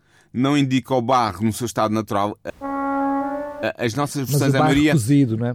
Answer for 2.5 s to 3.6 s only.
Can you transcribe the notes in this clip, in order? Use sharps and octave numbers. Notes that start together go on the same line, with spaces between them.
C#4
D4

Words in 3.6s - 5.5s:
As nossas versões, a maioria. Cozido, não é?